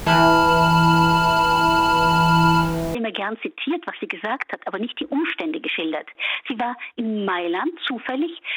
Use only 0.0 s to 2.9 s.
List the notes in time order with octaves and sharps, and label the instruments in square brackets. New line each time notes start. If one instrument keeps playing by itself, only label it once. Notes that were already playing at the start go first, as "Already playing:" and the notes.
[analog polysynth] E3 [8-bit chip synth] A5 B5 F6